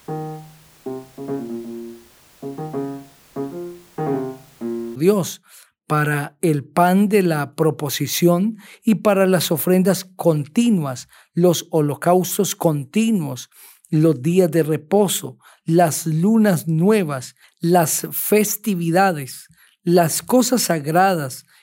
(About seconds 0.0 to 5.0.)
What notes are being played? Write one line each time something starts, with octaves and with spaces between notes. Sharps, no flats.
D#3
C3
C#3
C#3
A#2
A#2
A#2
C#3
D#3
C#3
C#3
F3
D#3
C#3
C3
A#2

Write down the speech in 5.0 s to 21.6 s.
Dios, para el pan de la proposición y para las ofrendas continuas, los holocaustos continuos, los días de reposo, las lunas nuevas, las festividades, las cosas sagradas,